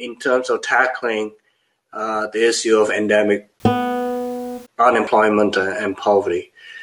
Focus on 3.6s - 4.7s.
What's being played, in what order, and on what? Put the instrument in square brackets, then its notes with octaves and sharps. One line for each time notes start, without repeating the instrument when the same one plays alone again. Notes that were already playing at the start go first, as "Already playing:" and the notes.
[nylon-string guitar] B3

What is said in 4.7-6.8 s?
unemployment and poverty.